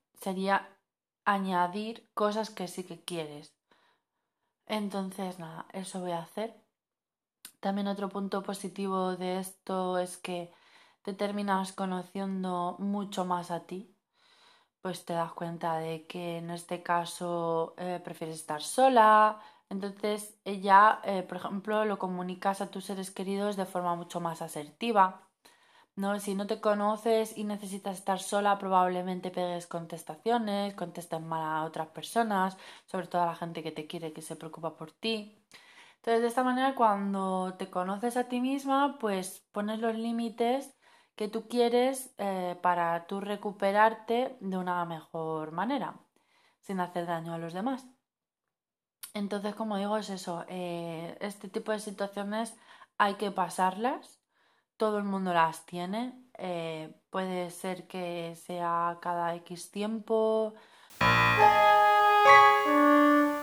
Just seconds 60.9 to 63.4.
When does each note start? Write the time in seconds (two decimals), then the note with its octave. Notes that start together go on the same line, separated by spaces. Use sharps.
61.01 A#1
61.39 G#4 D#5 G#5 A5
62.25 C#5 C#6 B6
62.66 D4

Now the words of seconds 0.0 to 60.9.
sería añadir cosas que sí que quieres. Entonces, nada, eso voy a hacer. También otro punto positivo de esto es que te terminas conociendo mucho más a ti. Pues te das cuenta de que en este caso eh, prefieres estar sola. Entonces ella, eh, por ejemplo, lo comunicas a tus seres queridos de forma mucho más asertiva. ¿no? Si no te conoces y necesitas estar sola, probablemente pegues contestaciones, contestes mal a otras personas, sobre todo a la gente que te quiere, que se preocupa por ti. Entonces, de esta manera, cuando te conoces a ti misma, pues pones los límites que tú quieres eh, para tú recuperarte de una mejor manera, sin hacer daño a los demás. Entonces, como digo, es eso, eh, este tipo de situaciones hay que pasarlas, todo el mundo las tiene, eh, puede ser que sea cada X tiempo,